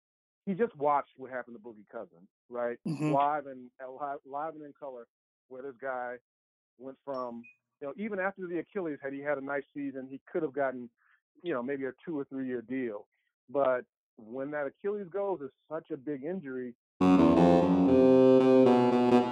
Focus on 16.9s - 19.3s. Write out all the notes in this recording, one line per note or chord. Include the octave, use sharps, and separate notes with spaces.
F#2
E2
F2
F#2
C3
C3
B2
B2
B2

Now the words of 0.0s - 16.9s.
He just watched what happened to Boogie Cousins, right? Mm-hmm. Live and live, live and in color, where this guy went from, you know, even after the Achilles, had he had a nice season, he could have gotten, you know, maybe a two or three year deal. But when that Achilles goes, it's such a big injury